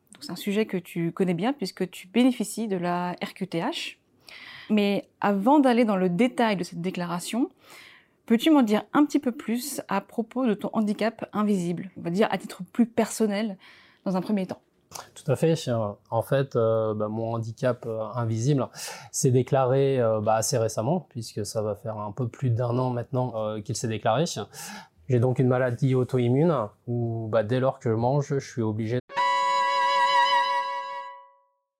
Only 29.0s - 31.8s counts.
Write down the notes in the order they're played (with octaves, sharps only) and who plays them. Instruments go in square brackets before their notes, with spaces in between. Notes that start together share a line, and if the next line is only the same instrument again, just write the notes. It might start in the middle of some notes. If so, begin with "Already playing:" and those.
[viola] C#5 B5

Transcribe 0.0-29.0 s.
C'est un sujet que tu connais bien puisque tu bénéficies de la RQTH. Mais avant d'aller dans le détail de cette déclaration, peux-tu m'en dire un petit peu plus à propos de ton handicap invisible? On va dire à titre plus personnel dans un premier temps. Tout à fait. En fait, euh, bah, mon handicap euh, invisible s'est déclaré euh, bah, assez récemment, puisque ça va faire un peu plus d'un an maintenant qu'il s'est déclaré. J'ai donc une maladie auto-immune où bah, dès lors que je mange, je suis obligé